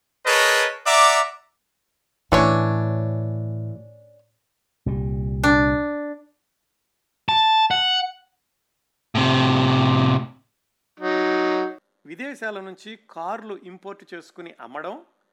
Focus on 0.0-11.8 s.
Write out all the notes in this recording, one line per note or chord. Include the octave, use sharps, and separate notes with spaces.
G#4 A#4 B4 C#5 D#5 A5
D5 E5 F#5 A#5 D6
A2 E3 C#4 D4 C#5
C2 A#2 G3
D4
A5
F#5
A2 C3
F#3 D#4